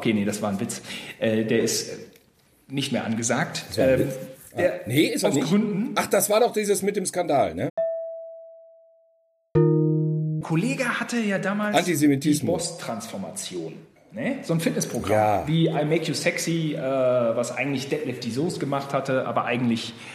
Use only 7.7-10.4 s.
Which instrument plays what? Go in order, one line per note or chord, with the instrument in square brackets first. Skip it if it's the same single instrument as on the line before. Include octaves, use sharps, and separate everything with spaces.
[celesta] E5
[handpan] D#3 [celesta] F4 A#4